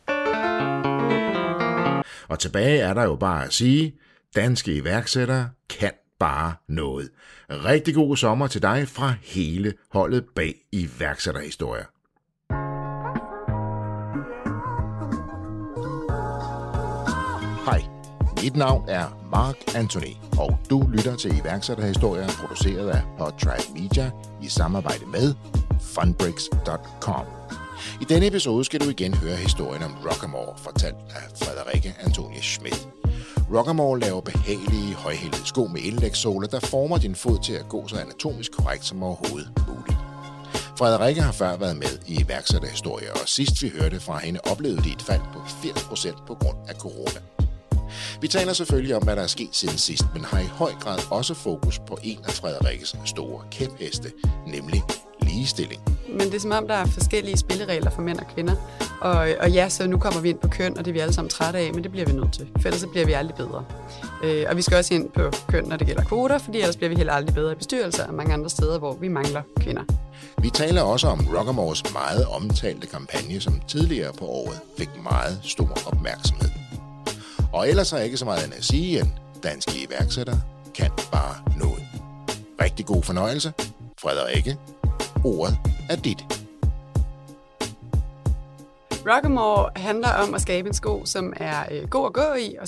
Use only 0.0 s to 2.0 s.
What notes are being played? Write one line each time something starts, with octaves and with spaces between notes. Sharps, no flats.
D4 C#5
A4
A3
F4
C#3
C#3
A#3
A3 E4
G3
F3
E3
E3 A#3
F3
C#3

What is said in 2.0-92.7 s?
Og tilbage er der jo bare at sige, danske iværksættere kan bare noget. Rigtig god sommer til dig fra hele holdet bag iværksætterhistorier. Mit navn er Mark Anthony, og du lytter til iværksætterhistorier produceret af Podtribe Media i samarbejde med funbricks.com. I denne episode skal du igen høre historien om Rockamore, fortalt af Frederikke Antonie Schmidt. Rockamore laver behagelige, højhældede sko med indlægssåler, der former din fod til at gå så anatomisk korrekt som overhovedet muligt. Frederikke har før været med i iværksætterhistorier, og sidst vi hørte fra hende, oplevede de et fald på 80% på grund af corona. Vi taler selvfølgelig om, hvad der er sket siden sidst, men har i høj grad også fokus på en af Frederikkes store kæpheste, nemlig ligestilling. Men det er som om, der er forskellige spilleregler for mænd og kvinder. Og, og ja, så nu kommer vi ind på køn, og det er vi alle sammen trætte af, men det bliver vi nødt til. For ellers så bliver vi aldrig bedre. Øh, og vi skal også ind på køn, når det gælder kvoter, fordi ellers bliver vi heller aldrig bedre i bestyrelser og mange andre steder, hvor vi mangler kvinder. Vi taler også om Rockamores meget omtalte kampagne, som tidligere på året fik meget stor opmærksomhed. Og ellers er ikke så meget andet at sige, end danske iværksættere kan bare noget. Rigtig god fornøjelse. Frederikke, ordet er dit. Rockamore handler om at skabe en sko, som er øh, god at gå i, og